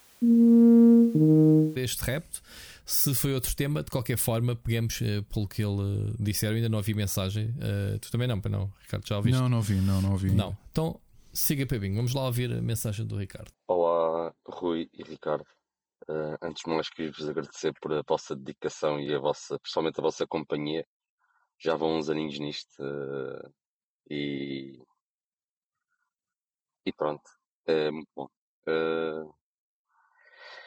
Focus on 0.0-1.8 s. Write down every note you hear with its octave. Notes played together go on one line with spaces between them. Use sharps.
A#3
D#3